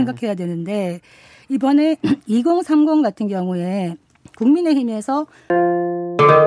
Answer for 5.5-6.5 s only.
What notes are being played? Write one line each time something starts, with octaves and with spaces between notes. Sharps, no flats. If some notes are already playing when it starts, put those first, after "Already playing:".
Already playing: F3
D3
D#3